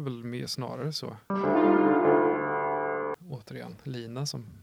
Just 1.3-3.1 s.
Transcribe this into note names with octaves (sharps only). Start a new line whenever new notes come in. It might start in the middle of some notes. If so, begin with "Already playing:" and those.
Already playing: G3
D2
D#4 F4
G3
D3
D2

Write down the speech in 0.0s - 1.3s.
väl mer snarare så,